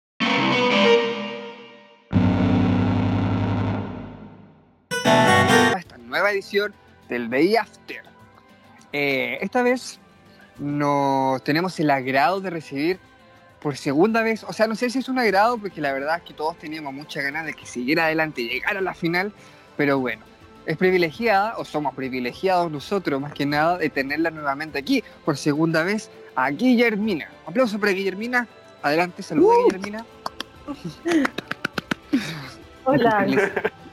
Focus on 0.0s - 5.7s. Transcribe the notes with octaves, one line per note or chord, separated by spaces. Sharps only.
A3 B3
C2
B3
G#3 D5
A#4
G#1 F#2 B3
B4
B2 E3 A3 D4
G2 B2 F#4 C#6
B3 F4 G4 A4 A#4